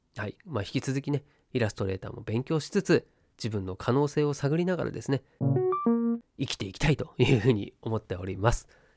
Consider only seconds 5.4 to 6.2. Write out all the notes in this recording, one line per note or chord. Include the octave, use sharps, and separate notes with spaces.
A#2 C#3
F#4
D6
A#3